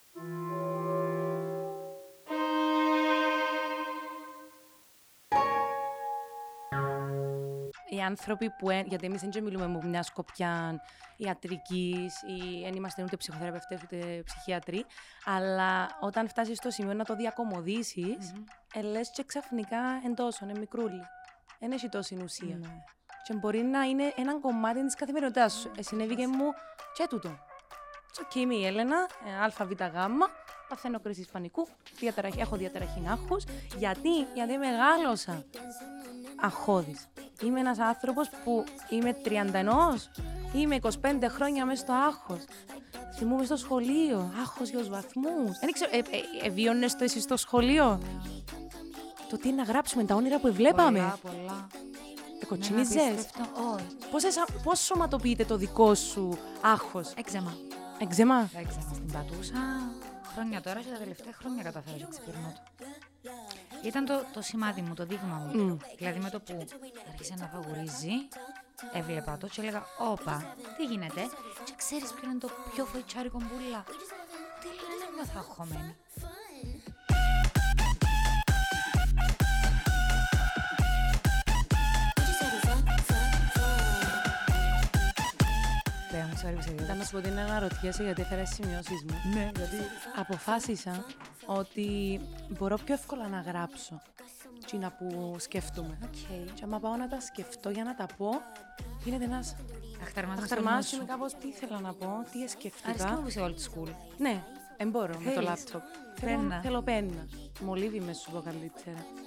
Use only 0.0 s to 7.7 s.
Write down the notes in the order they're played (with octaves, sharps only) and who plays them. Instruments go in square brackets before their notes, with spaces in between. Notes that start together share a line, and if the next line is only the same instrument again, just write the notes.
[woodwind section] E3 E4 F4
[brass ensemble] G4 C#5
[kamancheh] D#4 C5
[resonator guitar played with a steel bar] A#4 C#5 [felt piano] G#5
[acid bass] C#3